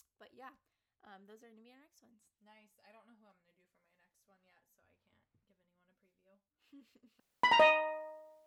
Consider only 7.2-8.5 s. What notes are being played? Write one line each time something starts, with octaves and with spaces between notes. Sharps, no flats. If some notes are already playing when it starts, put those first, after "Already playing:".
B5
A#5
D#5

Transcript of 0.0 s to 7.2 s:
But yeah, um, those are gonna be our next ones. Nice. I don't know who I'm gonna do for my next one yet, so I can't give anyone a preview.